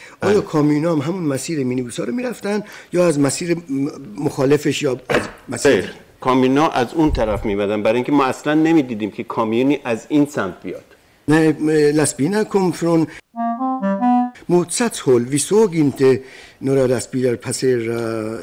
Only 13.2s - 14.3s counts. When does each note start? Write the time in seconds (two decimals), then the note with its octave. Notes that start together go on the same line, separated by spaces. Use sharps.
13.36 A#3
13.59 C4
13.81 G3
14.01 B3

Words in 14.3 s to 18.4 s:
motsatt håll. Vi såg inte några lastbilar passera,